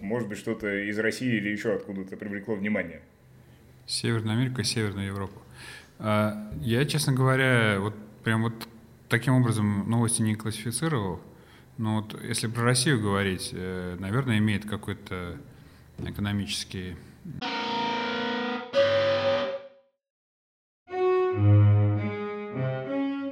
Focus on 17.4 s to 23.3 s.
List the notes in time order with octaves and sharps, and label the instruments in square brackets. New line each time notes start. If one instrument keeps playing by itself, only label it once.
[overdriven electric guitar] B3 A#4
[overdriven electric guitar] B3 G4 [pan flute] C#5
[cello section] F#4
G#2
G#3
C3
C#4